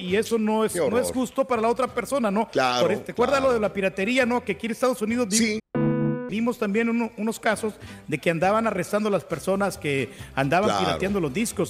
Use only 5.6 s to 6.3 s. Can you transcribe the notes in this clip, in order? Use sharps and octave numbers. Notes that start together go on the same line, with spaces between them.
D3 A3 B3 E4